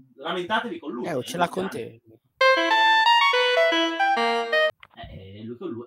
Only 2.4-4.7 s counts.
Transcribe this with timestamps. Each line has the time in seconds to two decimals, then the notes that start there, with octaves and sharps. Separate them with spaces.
2.41 C5
2.57 E4
2.71 A5
3.06 A#5
3.21 C#6
3.33 B4
3.57 E5
3.72 E4
4.00 G5
4.17 A#3
4.53 D#5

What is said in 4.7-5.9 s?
Eh, lui con lui.